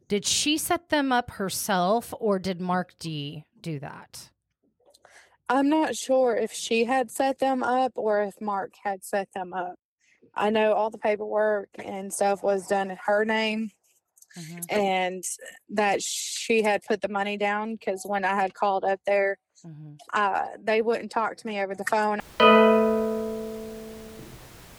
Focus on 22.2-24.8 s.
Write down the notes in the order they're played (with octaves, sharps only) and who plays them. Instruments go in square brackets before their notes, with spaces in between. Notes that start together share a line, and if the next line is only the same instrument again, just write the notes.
[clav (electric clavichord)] A3 B4 D#5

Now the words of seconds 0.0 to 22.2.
Did she set them up herself or did Mark D do that? I'm not sure if she had set them up or if Mark had set them up. I know all the paperwork and stuff was done in her name and that she had put the money down because when I had called up there, Mhm. uh, they wouldn't talk to me over the phone.